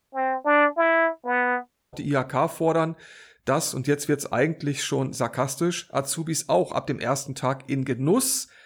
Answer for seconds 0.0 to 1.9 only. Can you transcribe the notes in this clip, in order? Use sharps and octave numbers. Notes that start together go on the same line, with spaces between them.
C4
D4
E4
B3